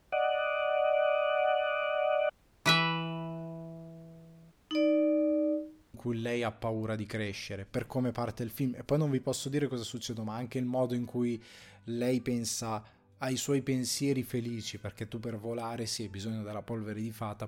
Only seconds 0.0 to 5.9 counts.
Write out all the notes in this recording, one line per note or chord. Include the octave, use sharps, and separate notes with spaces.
D5 D#5 F#5
E3 B4 E5
D#4 D5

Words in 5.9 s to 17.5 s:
cui lei ha paura di crescere, per come parte il film. E poi non vi posso dire cosa succede, ma anche il modo in cui lei pensa ai suoi pensieri felici, perché tu per volare sì hai bisogno della polvere di fata,